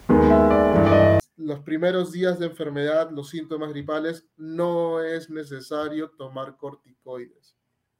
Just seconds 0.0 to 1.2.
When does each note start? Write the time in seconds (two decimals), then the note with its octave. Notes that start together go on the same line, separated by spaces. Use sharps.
0.09 D#2 D#3 G#3 B3
0.30 E5
0.50 D5
0.71 G2 E3 A3 D5
0.86 D5
0.92 D#5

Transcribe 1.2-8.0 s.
los primeros días de enfermedad, los síntomas gripales, no es necesario tomar corticoides,